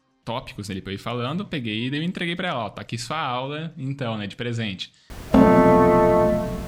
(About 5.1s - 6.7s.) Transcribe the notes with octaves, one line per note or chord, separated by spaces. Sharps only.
F1 B1 A3 C4 F4 D#5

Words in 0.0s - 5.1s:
tópicos ali pra eu ir falando, peguei e entreguei pra ela, ó, tá aqui sua aula, então, né, de presente.